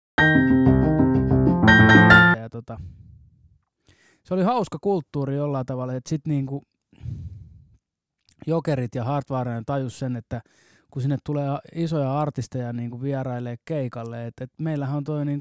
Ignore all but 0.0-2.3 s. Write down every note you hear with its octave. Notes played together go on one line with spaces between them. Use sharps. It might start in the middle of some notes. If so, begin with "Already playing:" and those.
D#3 G6 A#6
C3
C3
C2
D#3
C3
C2
C2
F3
A2
G6 A#6
A2
G6 A#6
F3
F6 A6